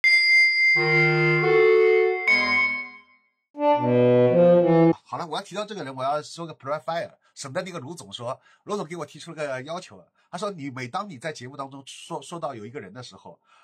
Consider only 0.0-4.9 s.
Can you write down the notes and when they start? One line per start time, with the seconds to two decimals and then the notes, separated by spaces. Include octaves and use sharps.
0.04 C7
0.77 D#3 F4
1.42 F#4 A4
2.28 E2 G#3 C6 C#7
3.57 D4
3.76 B2
4.30 F3
4.59 E3